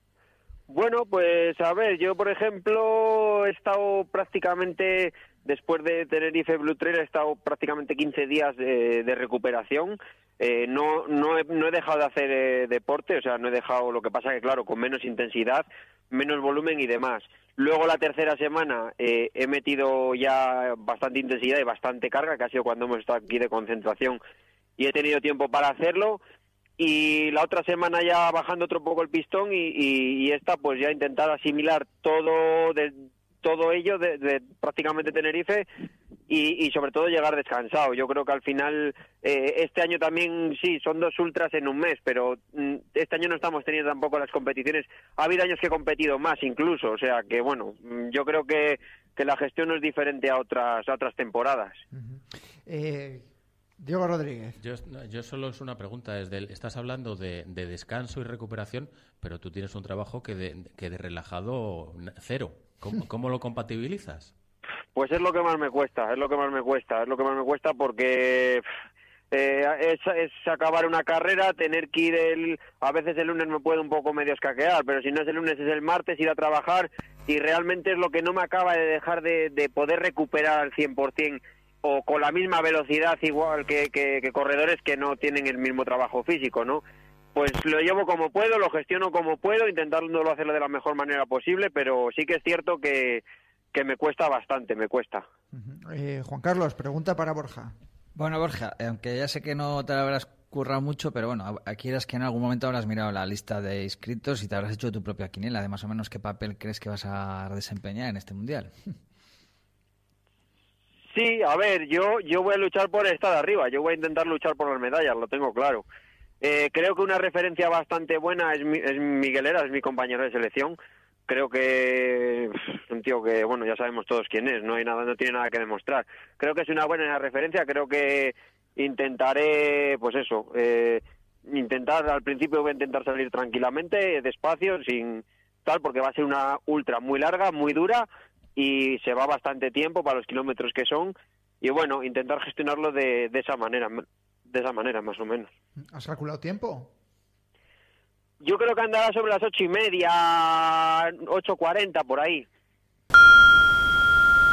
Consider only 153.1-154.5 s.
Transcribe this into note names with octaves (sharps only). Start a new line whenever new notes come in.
F6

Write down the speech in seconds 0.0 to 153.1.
Bueno, pues a ver, yo por ejemplo he estado prácticamente, después de Tenerife Blue Trail, he estado prácticamente 15 días de, de recuperación. Eh, no, no, he, no he dejado de hacer eh, deporte, o sea, no he dejado, lo que pasa que claro, con menos intensidad, menos volumen y demás. Luego la tercera semana eh, he metido ya bastante intensidad y bastante carga, que ha sido cuando hemos estado aquí de concentración y he tenido tiempo para hacerlo y la otra semana ya bajando otro poco el pistón y, y, esta pues ya intentar asimilar todo de- todo ello de, de prácticamente Tenerife y, sobre todo llegar descansado. Yo creo que al final eh, este año también sí son dos ultras en un mes, pero mm, este año no estamos teniendo tampoco las competiciones. Ha habido años que he competido más incluso, o sea que bueno, mm, yo creo que, que la gestión no es diferente a otras a otras temporadas. Eh, Diego Rodríguez. Yo, solo es una pregunta. Es del, estás hablando de, de descanso y recuperación, pero tú tienes un trabajo que de, que de relajado cero. ¿Cómo, cómo lo compatibilizas? Pues es lo que más me cuesta, es lo que más me cuesta, es lo que más me cuesta porque eh, es, es acabar una carrera, tener que ir el... A veces el lunes me puede un poco medio escaquear, pero si no es el lunes es el martes, ir a trabajar y realmente es lo que no me acaba de dejar de, de poder recuperar al 100% o con la misma velocidad igual que, que, que corredores que no tienen el mismo trabajo físico, ¿no? Pues lo llevo como puedo, lo gestiono como puedo, intentándolo hacerlo de la mejor manera posible, pero sí que es cierto que, que me cuesta bastante, me cuesta. Eh, Juan Carlos, pregunta para Borja. Bueno, Borja, aunque ya sé que no te habrás currado mucho, pero bueno, a- aquí eras que en algún momento habrás mirado la lista de inscritos y te habrás hecho tu propia quiniela de más o menos qué papel crees que vas a desempeñar en este mundial. Sí, a ver, yo, yo voy a luchar por estar arriba, yo voy a intentar luchar por las medallas, lo tengo claro. Eh, creo que una referencia bastante buena es, Mi- es Miguel Era, es mi compañero de selección. Creo que un tío que, bueno, ya sabemos todos quién es, no hay nada, no tiene nada que demostrar. Creo que es una buena referencia, creo que intentaré, pues eso, eh, intentar, al principio voy a intentar salir tranquilamente, despacio, sin tal, porque va a ser una ultra muy larga, muy dura y se va bastante tiempo para los kilómetros que son y bueno, intentar gestionarlo de, de esa manera, de esa manera más o menos. ¿Has calculado tiempo? Yo creo que andará sobre las ocho y media, ocho cuarenta por ahí.